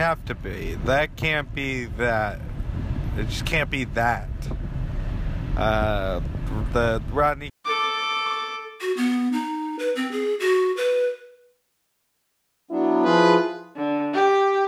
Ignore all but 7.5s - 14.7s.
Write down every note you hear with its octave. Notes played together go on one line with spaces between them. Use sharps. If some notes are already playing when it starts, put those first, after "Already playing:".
A4 D6
F#4
B3
D#4
B4
C4
G#4
F#4
B4
F#3 B3 D4 E4
F3 F4 G#4 B4
D3
G4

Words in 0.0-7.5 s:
have to be. That can't be that. It just can't be that. Uh, the Rodney